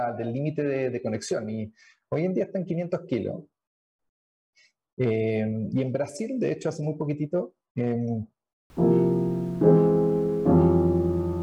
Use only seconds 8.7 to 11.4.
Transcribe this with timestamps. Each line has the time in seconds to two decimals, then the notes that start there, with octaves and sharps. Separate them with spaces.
8.77 C3 F3 A#3 E4
9.61 E3 G#3 C4
10.45 F2 E3 G3 C#4 F4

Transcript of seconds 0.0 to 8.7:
del límite de, de, conexión. Y Hoy en día está en 500 kilos. Eh, y en Brasil, de hecho, hace muy poquitito, em,